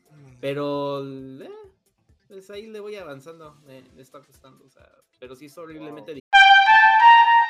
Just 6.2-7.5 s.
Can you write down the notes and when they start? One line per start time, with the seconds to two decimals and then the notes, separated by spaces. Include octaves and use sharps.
6.34 G5
6.68 A5
7.01 A#5